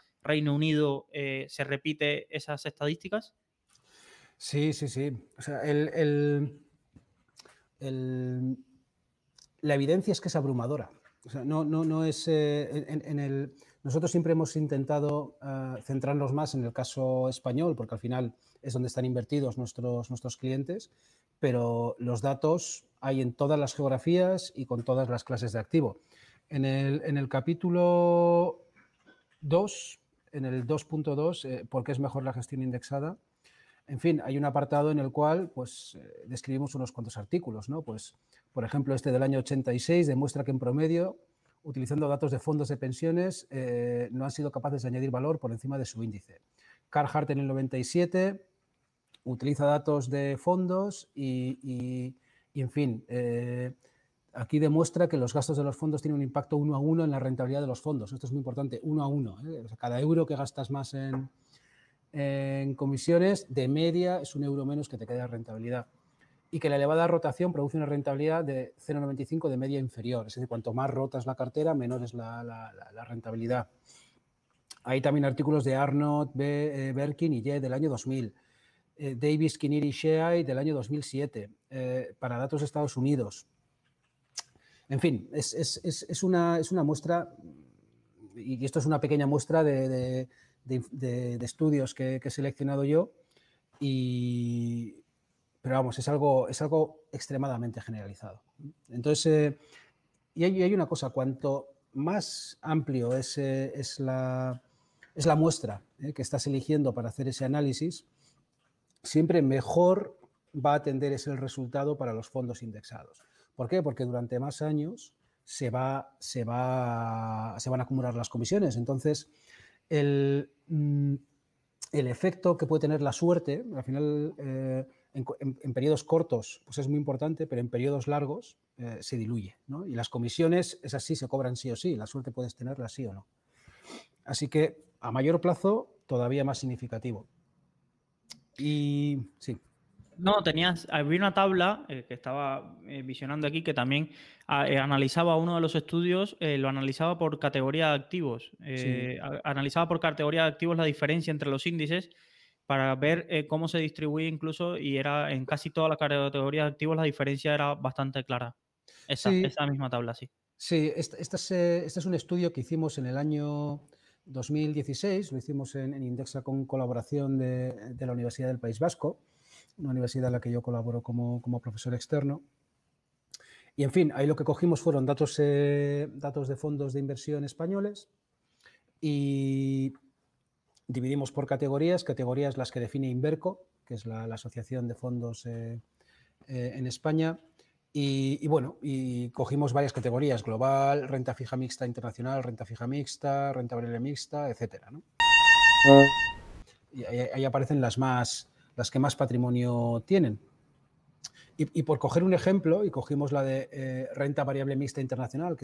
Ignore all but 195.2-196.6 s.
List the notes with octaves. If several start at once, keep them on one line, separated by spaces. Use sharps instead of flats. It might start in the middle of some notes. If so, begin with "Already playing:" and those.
Already playing: A#5
C#3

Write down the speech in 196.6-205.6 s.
Y ahí, aparecen las, más, las que más patrimonio tienen. Y, por coger un ejemplo, y cogimos la de eh, renta variable mixta internacional, que